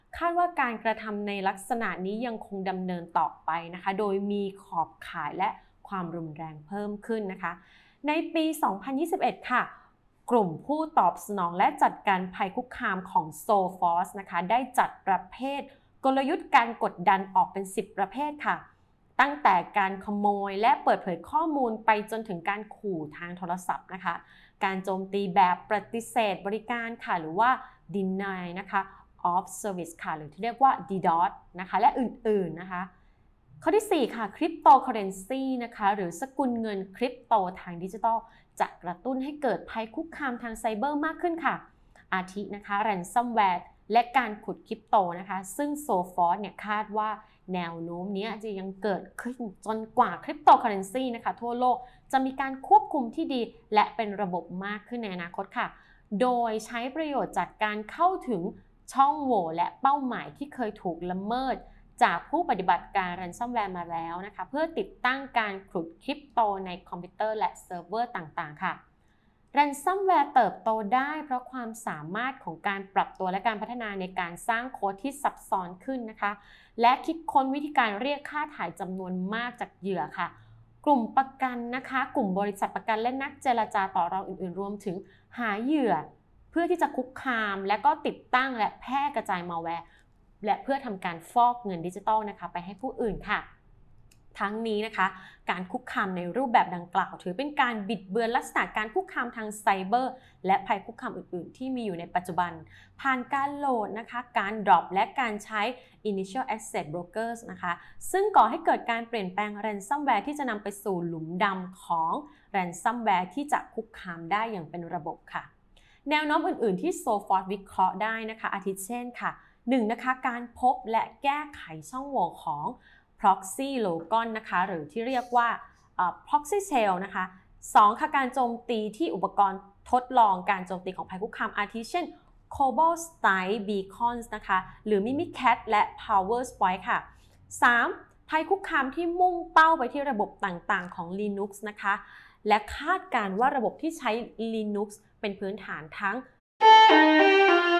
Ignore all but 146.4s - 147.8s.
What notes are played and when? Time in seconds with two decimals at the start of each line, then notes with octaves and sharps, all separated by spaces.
146.62 A4
146.91 D#4
147.19 G4
147.48 F4